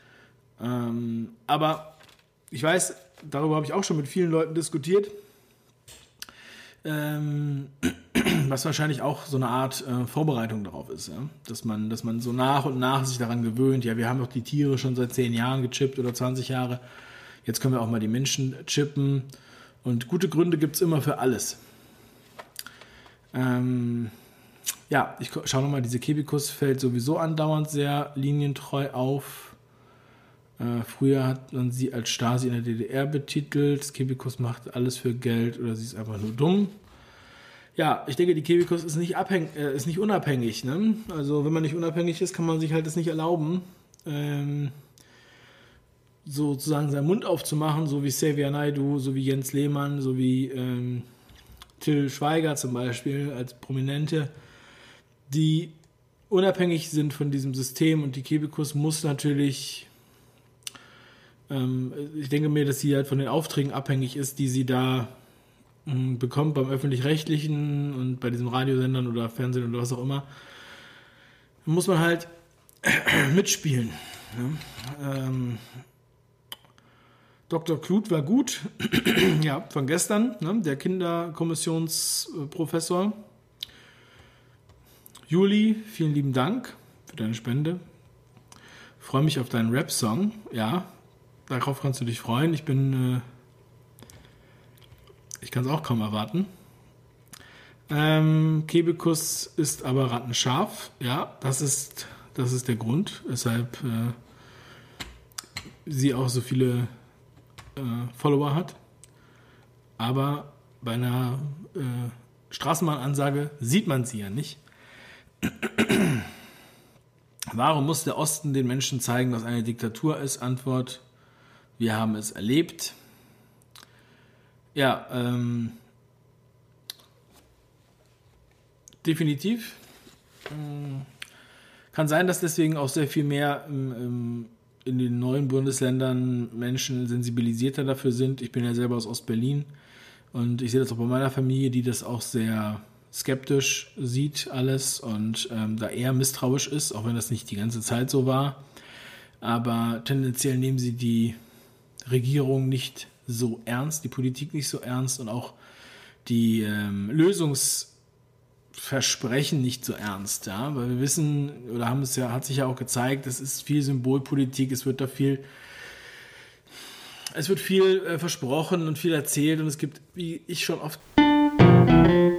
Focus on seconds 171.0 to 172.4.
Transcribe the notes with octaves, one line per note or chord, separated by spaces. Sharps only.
D4
G2 B2 D#3 F3
C2 E3 B3
F3 F#3